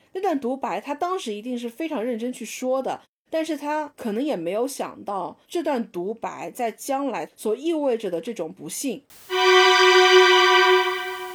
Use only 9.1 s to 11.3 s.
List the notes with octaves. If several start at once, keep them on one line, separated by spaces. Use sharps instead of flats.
F#4 B5 D6 G6